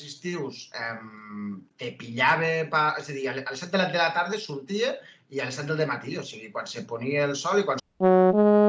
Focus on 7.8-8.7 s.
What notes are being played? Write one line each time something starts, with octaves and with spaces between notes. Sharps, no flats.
F#3
G#3